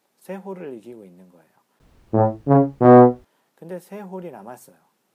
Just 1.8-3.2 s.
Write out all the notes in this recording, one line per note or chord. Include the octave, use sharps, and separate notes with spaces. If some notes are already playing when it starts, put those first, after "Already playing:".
A2
C#3
B2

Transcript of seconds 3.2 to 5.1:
근데 3홀이 남았어요.